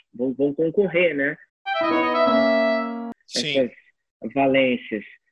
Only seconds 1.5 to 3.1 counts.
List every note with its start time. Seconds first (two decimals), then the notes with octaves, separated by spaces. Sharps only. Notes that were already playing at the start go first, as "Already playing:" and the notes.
1.67 G5
1.75 E5
1.81 E4 D#5
1.91 B3 D#4 C#5
2.03 D#5
2.14 E5
2.26 A#3 C#4 E5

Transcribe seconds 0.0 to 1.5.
Vão, vão concorrer, né?